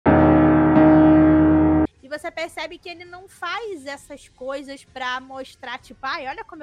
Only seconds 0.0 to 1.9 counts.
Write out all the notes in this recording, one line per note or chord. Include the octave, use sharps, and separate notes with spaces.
E1 E2 D#3
D#3